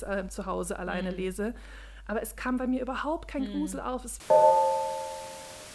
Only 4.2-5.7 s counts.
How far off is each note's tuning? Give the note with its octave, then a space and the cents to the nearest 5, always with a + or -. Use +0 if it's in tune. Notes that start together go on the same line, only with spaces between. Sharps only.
C5 +35 D#5 -20 A5 +0